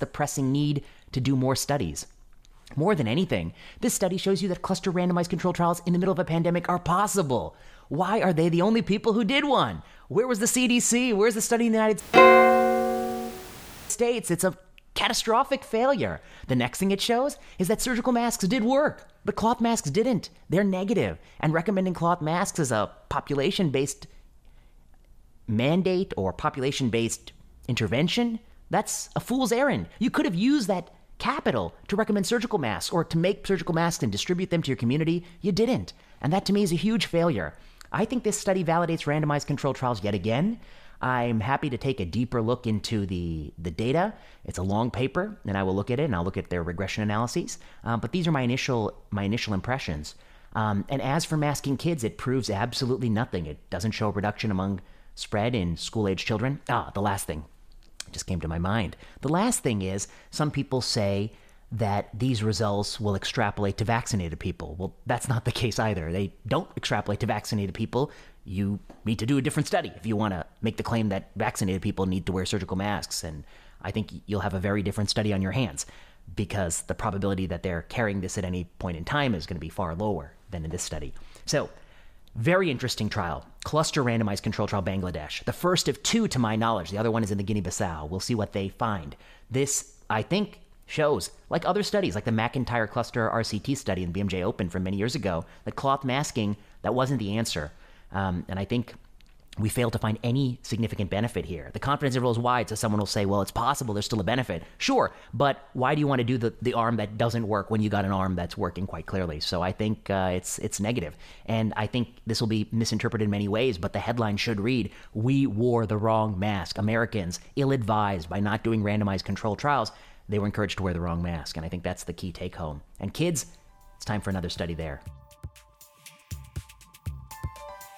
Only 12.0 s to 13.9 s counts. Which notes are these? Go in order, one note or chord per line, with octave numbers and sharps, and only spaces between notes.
A#3 F#4 C5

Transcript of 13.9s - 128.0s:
States? It's a catastrophic failure. The next thing it shows is that surgical masks did work, but cloth masks didn't. They're negative, and recommending cloth masks as a population based mandate or population based intervention, that's a fool's errand. You could have used that capital to recommend surgical masks or to make surgical masks and distribute them to your community. You didn't. And that to me is a huge failure. I think this study validates randomized controlled trials yet again. I'm happy to take a deeper look into the, the data. It's a long paper, and I will look at it and I'll look at their regression analyses. Um, but these are my initial my initial impressions. Um, and as for masking kids, it proves absolutely nothing. It doesn't show a reduction among spread in school age children. Ah, the last thing just came to my mind. The last thing is some people say that these results will extrapolate to vaccinated people. Well, that's not the case either. They don't extrapolate to vaccinated people. You need to do a different study if you want to make the claim that vaccinated people need to wear surgical masks. And I think you'll have a very different study on your hands because the probability that they're carrying this at any point in time is going to be far lower than in this study. So, very interesting trial. Cluster randomized control trial Bangladesh. The first of two to my knowledge. The other one is in the Guinea Bissau. We'll see what they find. This, I think, shows, like other studies, like the MacIntyre cluster RCT study in BMJ Open from many years ago, that cloth masking, that wasn't the answer. Um, and I think we fail to find any significant benefit here. The confidence interval is wide, so someone will say, well, it's possible there's still a benefit. Sure, but why do you want to do the, the arm that doesn't work when you got an arm that's working quite clearly? So I think uh, it's, it's negative. And I think this will be misinterpreted in many ways, but the headline should read, We wore the wrong mask. Americans, ill advised by not doing randomized control trials, they were encouraged to wear the wrong mask. And I think that's the key take home. And kids, it's time for another study there.